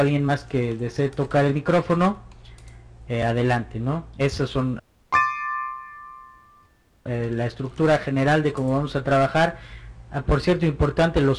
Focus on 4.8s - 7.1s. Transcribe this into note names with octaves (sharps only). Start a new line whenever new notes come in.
C6 D6 A6 D#7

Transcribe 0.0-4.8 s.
alguien más que desee tocar el micrófono. Eh, adelante, ¿no? Esas son